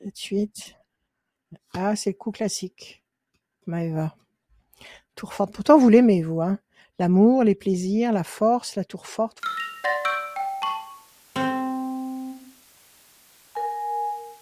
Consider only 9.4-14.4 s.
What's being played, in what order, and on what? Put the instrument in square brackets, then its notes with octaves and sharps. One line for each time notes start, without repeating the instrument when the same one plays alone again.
[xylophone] E6 F6
A#6 F7
D5 F#5 C6 A6 A#6
C#6 E6 G6 D7
G5
A5 C#6
[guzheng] C4
[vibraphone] A#4 G#5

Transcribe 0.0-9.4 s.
sept, huit. Ah, c'est le coup classique. Maëva. Tour forte. Pourtant, vous l'aimez, vous. Hein L'amour, les plaisirs, la force, la tour forte.